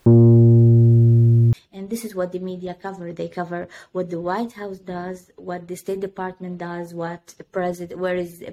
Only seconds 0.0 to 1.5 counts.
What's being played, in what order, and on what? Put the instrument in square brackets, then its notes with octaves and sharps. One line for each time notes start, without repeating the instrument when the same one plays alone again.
[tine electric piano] A#2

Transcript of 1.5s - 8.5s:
And this is what the media cover. They cover what the White House does, what the State Department does, what President, where is